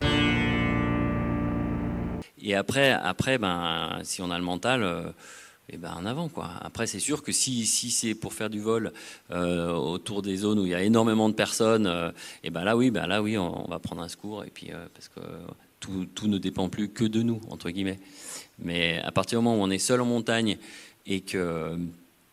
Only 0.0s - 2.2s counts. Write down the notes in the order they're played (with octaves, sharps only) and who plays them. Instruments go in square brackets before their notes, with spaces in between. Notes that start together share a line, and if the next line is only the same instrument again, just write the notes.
[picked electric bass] E1 A#1 A#2 [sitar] D3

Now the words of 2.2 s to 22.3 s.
Et après, après, ben, si on a le mental, euh, eh ben en avant quoi. Après c'est sûr que si, si c'est pour faire du vol euh, autour des zones où il y a énormément de personnes, euh, eh ben là oui, ben là oui, on, va prendre un secours et puis euh, parce que tout, tout, ne dépend plus que de nous entre guillemets. Mais à partir du moment où on est seul en montagne et que